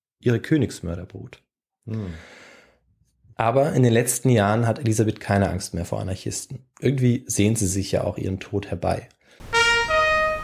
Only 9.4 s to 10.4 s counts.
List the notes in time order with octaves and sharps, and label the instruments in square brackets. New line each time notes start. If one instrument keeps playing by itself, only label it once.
[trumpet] A#4
D#5